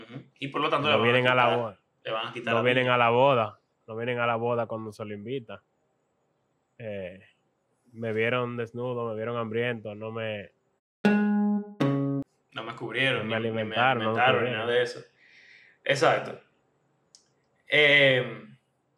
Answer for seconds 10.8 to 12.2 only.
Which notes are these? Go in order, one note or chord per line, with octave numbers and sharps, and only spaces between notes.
G#3
C#3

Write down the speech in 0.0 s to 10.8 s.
Y por lo tanto, No vienen a la boda, le van a quitar no vienen vida. a la boda, no vienen a la boda cuando se lo invita. Eh, me vieron desnudo, me vieron hambriento, no me,